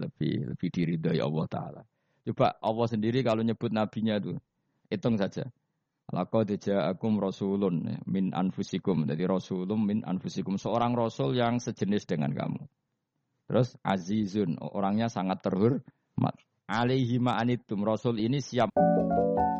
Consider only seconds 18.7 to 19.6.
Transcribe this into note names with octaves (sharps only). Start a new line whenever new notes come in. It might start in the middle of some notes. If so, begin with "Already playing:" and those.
F3 A3 C#4 D5 F#5
C#5
F5
B4 D5
F#5 A5